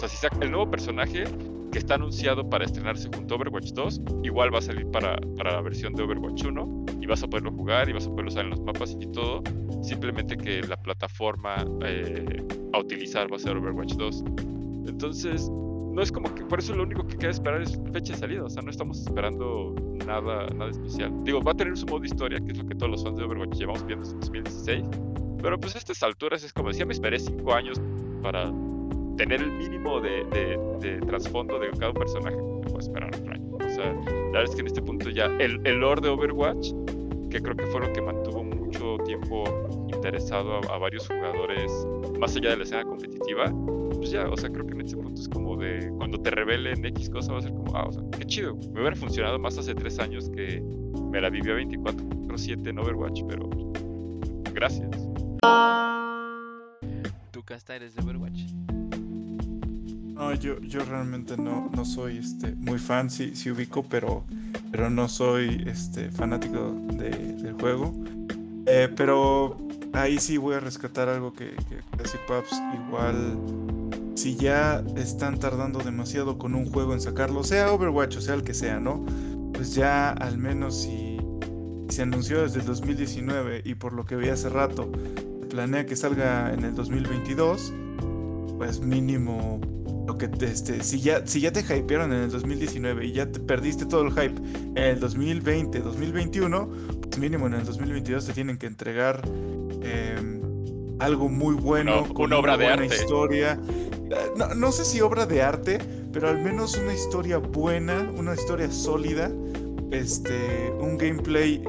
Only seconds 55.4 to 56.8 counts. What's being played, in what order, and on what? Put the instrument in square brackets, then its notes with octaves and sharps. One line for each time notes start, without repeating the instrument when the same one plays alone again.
[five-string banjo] A#3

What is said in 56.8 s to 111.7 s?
¿Tu casta eres de Overwatch? No, yo, yo realmente no, no soy este, muy fan, sí, sí ubico, pero, pero no soy este, fanático de, del juego. Eh, pero ahí sí voy a rescatar algo que, que decía Paps. Igual, si ya están tardando demasiado con un juego en sacarlo, sea Overwatch o sea el que sea, ¿no? Pues ya al menos si se anunció desde el 2019 y por lo que vi hace rato, planea que salga en el 2022, pues mínimo lo que te, este, si ya si ya te hypearon en el 2019 y ya te perdiste todo el hype en el 2020, 2021, pues mínimo en el 2022 te tienen que entregar eh, algo muy bueno, Una- con una obra buena arte. historia. Eh, No, sé si obra de arte, pero al menos una historia buena, una historia sólida, este, un gameplay